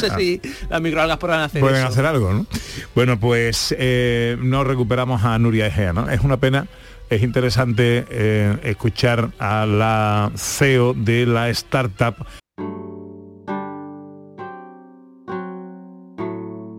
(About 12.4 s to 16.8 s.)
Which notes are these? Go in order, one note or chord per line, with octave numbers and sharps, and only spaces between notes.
G2 F#3 A3
D3 G3 D4
F#3 C4 G4
F#3 C4 F#4
A2 F#3 A3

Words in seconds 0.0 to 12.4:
sé Ah. si las microalgas podrán hacer Pueden eso. hacer algo, ¿no? Bueno, pues eh, nos recuperamos a Nuria Egea, ¿no? Es una pena, es interesante eh, escuchar a la CEO de la startup